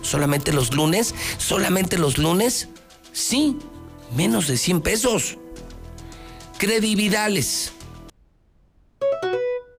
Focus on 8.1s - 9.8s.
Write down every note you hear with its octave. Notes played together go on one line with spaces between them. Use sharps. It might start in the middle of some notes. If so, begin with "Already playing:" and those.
C#5
E5
F#4
B4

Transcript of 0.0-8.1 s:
Solamente los lunes. Solamente los lunes. Sí. Menos de 100 pesos credibilidades.